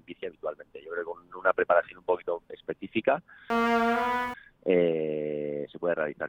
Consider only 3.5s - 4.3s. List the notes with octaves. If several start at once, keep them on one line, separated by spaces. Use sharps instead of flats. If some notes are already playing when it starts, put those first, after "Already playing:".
Already playing: A#3
B3